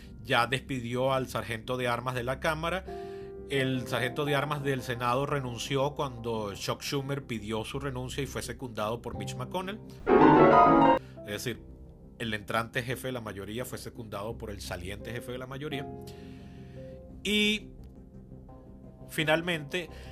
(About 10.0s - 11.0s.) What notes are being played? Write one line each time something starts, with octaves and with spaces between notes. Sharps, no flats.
A3 C4 F#4 G#4 A#4
D3 D#3 G4 A5 A#5 C6
A#3 F#4 A4 A#4 C#5 E5
D#5 F5 F#5 A#5 B5 D#6
E3 A#3 C#4
C5 A#5